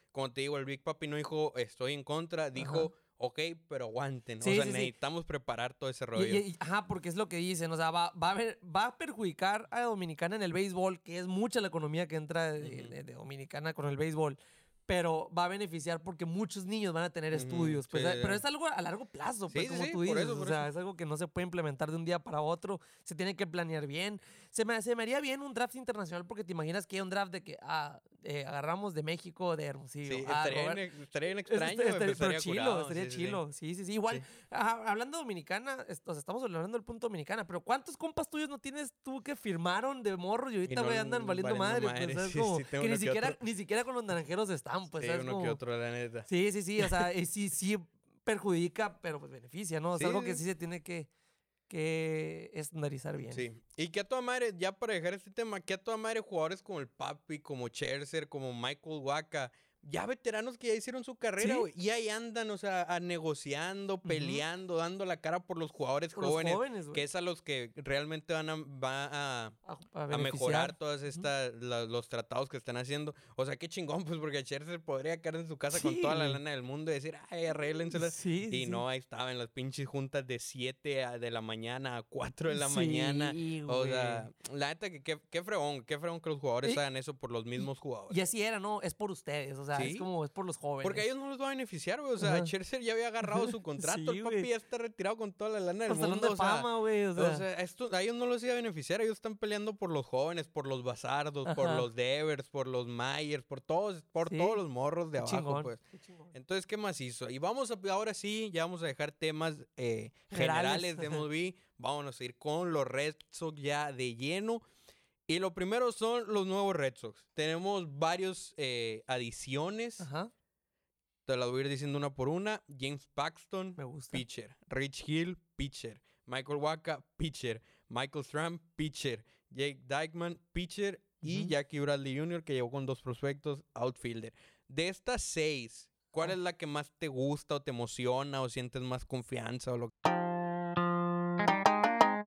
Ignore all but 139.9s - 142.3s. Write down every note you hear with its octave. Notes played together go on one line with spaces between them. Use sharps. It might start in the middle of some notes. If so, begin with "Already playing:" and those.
F3 D#4 G4
F3
G#3
G3 D#4 G4
G#3 D#4 G4
A#3 D4 F4
G#3 C4 D#4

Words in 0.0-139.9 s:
Como te digo, el Big Papi no dijo, estoy en contra, dijo... ok, pero aguanten. o sea, necesitamos preparar todo ese rollo. ajá, porque es lo que dicen. O sea, va, va, a ver, va a perjudicar a Dominicana en el béisbol, que es mucha la economía que entra de Dominicana con el béisbol pero va a beneficiar porque muchos niños van a tener estudios. Pues, pero es algo a largo plazo, pues, como tú dices. o sea, es algo que no se puede implementar de un día para otro. Se tiene que planear bien. Se me, se me haría bien un draft internacional porque te imaginas que hay un draft de que ah, eh, agarramos de México, de Hermosillo. Sí, ah, estaría, bien extraño. estaría chilo, estaría chilo. Sí, sí, sí. Igual, hablando dominicana, estamos hablando del punto dominicana, pero ¿cuántos compas tuyos no tienes tú que firmaron de morro y ahorita, güey, andan valiendo madre? Pues, como que ni siquiera, ni siquiera con los naranjeros están pues, sí, uno que otro, la neta. Sí, sí, sí. O sea, sí, sí. perjudica, pero pues beneficia, ¿no? Es algo que sí se tiene que, que estandarizar bien. Sí. Y que a toda madre, ya para dejar este tema, que a toda madre jugadores como el Papi, como Cherser, como Michael Waka, ya veteranos que ya hicieron su carrera, güey. Y ahí andan, o sea, negociando, peleando, dando la cara por los jugadores jóvenes. que es a los que realmente van a, va a, mejorar todas estas, los tratados que están haciendo. O sea, qué chingón, pues, porque Scherzer podría quedar en su casa con toda la lana del mundo y decir, ay, arréglenselas. Sí, y no, ahí estaba en las pinches juntas de 7 de la mañana a 4 de la mañana. O sea, la neta, que qué, fregón, qué fregón que los jugadores hagan eso por los mismos jugadores. Y así era, ¿no? Es por ustedes, o sea, es como, es por los jóvenes. Porque a ellos no les va a beneficiar, güey. O sea, Scherzer ya había agarrado su contrato. el papi ya está retirado con toda la lana del mundo. De fama, güey. O sea, esto, a ellos no les iba a beneficiar. Ellos están peleando por los jóvenes, por los basardos, por los Devers, por los Myers, por todos, por todos los morros de abajo, pues. Entonces, ¿qué más hizo? Y vamos a, ahora sí, ya vamos a dejar temas eh, generales de MLB. Vámonos a ir con los Red Sox ya de lleno. Y lo primero son los nuevos Red Sox. Tenemos varios eh, adiciones. Ajá. Te las voy a ir diciendo una por una. James Paxton, pitcher. Rich Hill, pitcher. Michael Waka, pitcher. Michael Stram, pitcher. Jake Dykeman, pitcher. Y Jackie Bradley Jr., que llegó con dos prospectos, outfielder. De estas seis, ¿cuál ah. es la que más te gusta o te emociona o sientes más confianza o lo